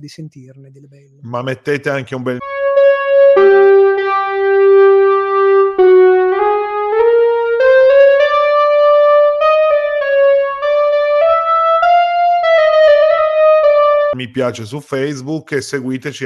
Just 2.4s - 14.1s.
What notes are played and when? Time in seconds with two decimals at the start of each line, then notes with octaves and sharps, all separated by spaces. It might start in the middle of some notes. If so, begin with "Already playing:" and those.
Already playing: C#5
2.76 C#5
3.36 G4
3.97 G4
5.78 F#4
6.32 G4
6.39 G#4
6.92 A4
6.99 A#4
7.60 C5
7.90 C#5
8.20 D5
9.41 D#5
9.71 D5
10.01 C#5
10.62 D5
10.92 D5
11.21 E5
11.82 F5
12.43 E5
12.58 D#5
12.73 D#5
12.88 D5
13.02 D#5
13.10 E5
13.18 D#5
13.63 D5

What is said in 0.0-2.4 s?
di sentirne delle belle. Ma mettete anche un bel